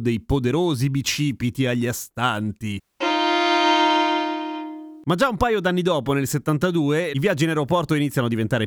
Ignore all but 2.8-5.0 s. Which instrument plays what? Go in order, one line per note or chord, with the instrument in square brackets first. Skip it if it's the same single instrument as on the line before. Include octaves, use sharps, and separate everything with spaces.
[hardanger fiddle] D#4 F4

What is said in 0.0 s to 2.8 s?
dei poderosi bicipiti agli astanti.